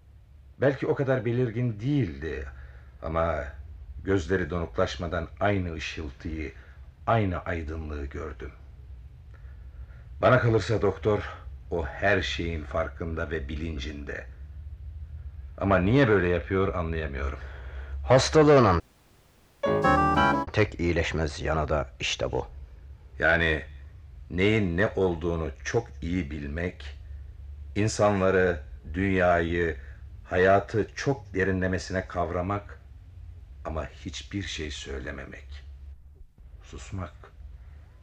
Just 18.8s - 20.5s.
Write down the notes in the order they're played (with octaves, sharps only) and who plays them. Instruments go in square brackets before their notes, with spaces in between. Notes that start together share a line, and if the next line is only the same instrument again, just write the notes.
[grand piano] G#1 G#3 C#5
[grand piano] D#1 D3 [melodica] C4 C#5
[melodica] G4
[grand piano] C#2 E6 F#7 [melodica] C#4 E4 G5
[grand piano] C#4 [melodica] E4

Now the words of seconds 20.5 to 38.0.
tek iyileşmez yanı da işte bu. Yani neyin ne olduğunu çok iyi bilmek, insanları, dünyayı, hayatı çok derinlemesine kavramak ama hiçbir şey söylememek. Susmak.